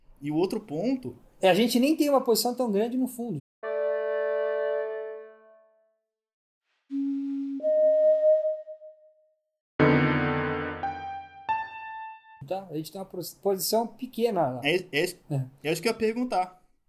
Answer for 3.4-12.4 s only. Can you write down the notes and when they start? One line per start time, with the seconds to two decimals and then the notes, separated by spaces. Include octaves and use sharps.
3.63 A3 D5
6.91 C#4
7.62 D#5
9.79 F2 D3 D#3 B3 D#4
10.83 G5
11.49 A5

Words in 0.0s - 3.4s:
E o outro ponto é, a gente nem tem uma posição tão grande no fundo,